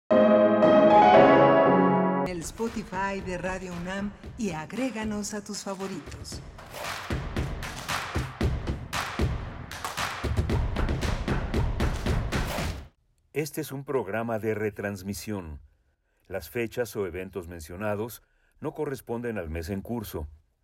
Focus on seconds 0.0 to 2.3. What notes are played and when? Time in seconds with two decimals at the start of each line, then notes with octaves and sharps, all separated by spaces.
0.11 A2 G#3 C4 D#5
0.62 A2 E3 G#3 C#4 D#5
0.90 G#5
1.02 F#5
1.14 C#3 E3 C4 C#5 E5
1.65 C#3 F#3 C#4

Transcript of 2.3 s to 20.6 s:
el Spotify de Radio UNAM y agréganos a tus favoritos. Este es un programa de retransmisión. Las fechas o eventos mencionados no corresponden al mes en curso.